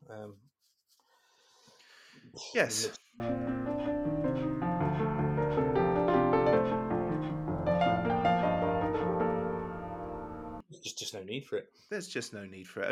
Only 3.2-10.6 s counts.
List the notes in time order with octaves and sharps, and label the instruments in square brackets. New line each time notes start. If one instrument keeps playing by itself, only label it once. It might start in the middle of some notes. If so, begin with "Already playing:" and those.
Already playing: [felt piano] A#2 [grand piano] D5
[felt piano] C4
C4
D4
D4
D#3
[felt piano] C3 [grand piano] C5
[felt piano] D#4
F3
D2
A3
D2
[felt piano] D4 [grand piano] A#4
[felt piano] C3 [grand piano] A4
[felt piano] F3 [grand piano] G4
[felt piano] D4
[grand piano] F4
[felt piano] C3 [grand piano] G4
[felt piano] C3 [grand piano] A4
[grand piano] D5
[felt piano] A3 [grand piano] C5
[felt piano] A3
A#1
D#3
D#3
F1
[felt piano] F3 [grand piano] D5
[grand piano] F5
[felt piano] A2
[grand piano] F5
[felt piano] A#3
[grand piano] G5
[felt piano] F3 [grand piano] F5
[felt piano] G2 [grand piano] D#5
[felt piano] G2 [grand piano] A#4
[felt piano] D#4 [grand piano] A#4
[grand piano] A4
[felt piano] F3
[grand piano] G4
[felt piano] A#3 [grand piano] A4